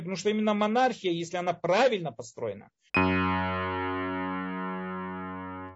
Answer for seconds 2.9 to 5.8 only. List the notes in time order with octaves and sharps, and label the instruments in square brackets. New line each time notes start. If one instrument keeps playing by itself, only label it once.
[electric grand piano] F#2 D#7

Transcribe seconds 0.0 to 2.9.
Потому что именно монархия, если она правильно построена,